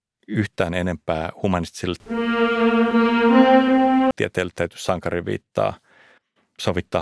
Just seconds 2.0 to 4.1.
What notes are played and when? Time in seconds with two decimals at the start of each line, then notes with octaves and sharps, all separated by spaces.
2.11 A#3
2.92 A#3
3.33 C4
3.74 C4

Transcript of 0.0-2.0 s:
yhtään enempää humanistisille